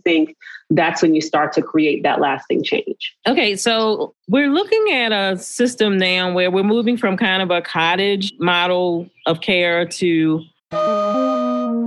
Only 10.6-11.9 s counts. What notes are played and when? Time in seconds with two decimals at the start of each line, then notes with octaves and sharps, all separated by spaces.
10.72 E3 D#5
10.87 A3
10.93 G#3
11.14 C4
11.35 B3
11.66 A#3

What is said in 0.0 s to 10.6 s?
think that's when you start to create that lasting change. Okay, so we're looking at a system now where we're moving from kind of a cottage model of care to